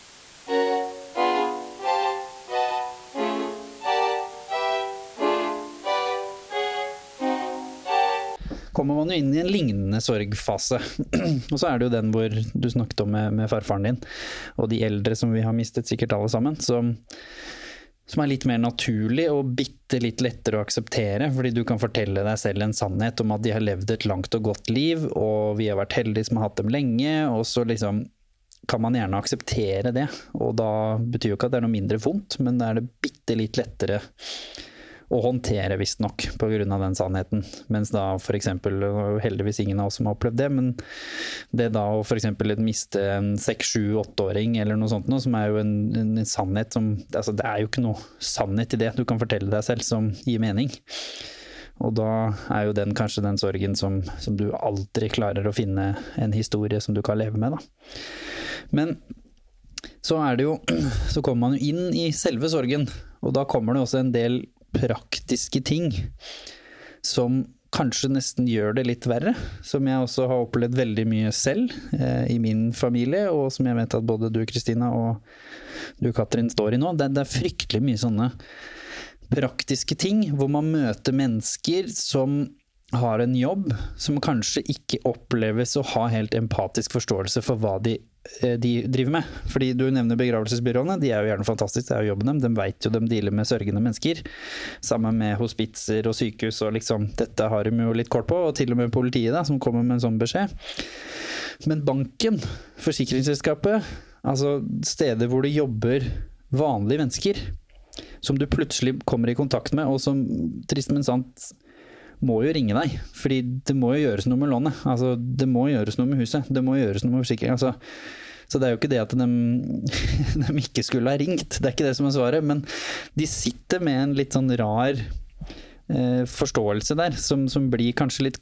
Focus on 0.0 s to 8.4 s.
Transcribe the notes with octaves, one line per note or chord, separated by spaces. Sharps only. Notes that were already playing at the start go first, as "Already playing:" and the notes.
C#4 F#4 A#4 C#5 F#5
B3 D4 F4 G#4
G4 C5 F5 A5
F#4 B4 D#5 F#5 A5
A3 C#4 F4 G#4
G4 A#4 D5 F#5 A5
G4 B4 E5 G5
A3 D4 F4 G#4
G4 B4 D5 F#5
G#4 C#5 F#5
C4 D#4 F#4
G4 A#4 C#5 F#5 A5